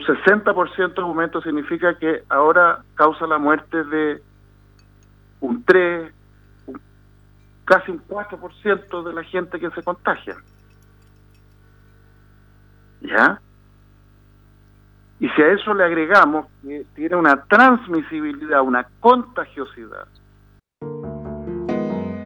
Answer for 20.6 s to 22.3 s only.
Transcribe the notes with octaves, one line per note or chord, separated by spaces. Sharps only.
D3 A#3
D2
D2
F3
D#3 G#3 B3
F#2